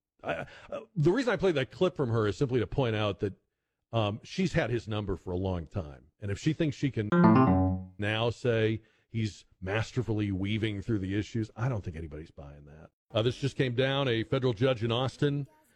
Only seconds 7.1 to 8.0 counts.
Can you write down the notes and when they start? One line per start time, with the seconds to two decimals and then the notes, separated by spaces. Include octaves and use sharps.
7.12 F3
7.24 A2
7.35 C3
7.47 F#2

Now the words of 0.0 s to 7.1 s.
I, uh, the reason I played that clip from her is simply to point out that um, she's had his number for a long time, and if she thinks she can